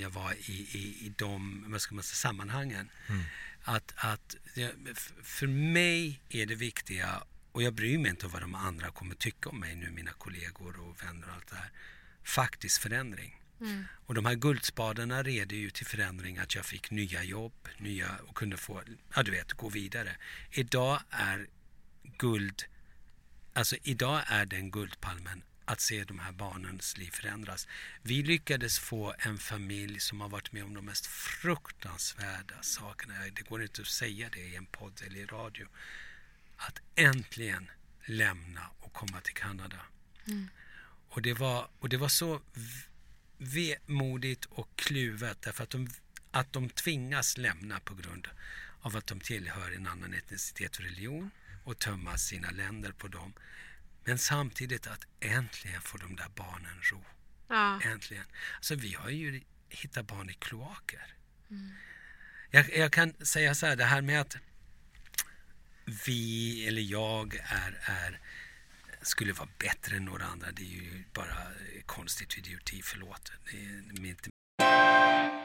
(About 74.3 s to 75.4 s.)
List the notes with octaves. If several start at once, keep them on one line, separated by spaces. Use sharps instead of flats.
D4 F4 C5 E5 G5